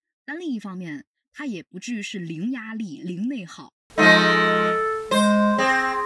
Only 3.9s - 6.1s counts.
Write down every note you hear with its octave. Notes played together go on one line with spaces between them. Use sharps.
F3 G#3 D#4 A4
G#3 C5
C4 G#4